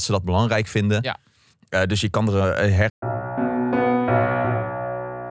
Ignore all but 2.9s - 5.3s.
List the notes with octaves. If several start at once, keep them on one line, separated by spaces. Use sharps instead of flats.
B1
B2
B3
B1
B1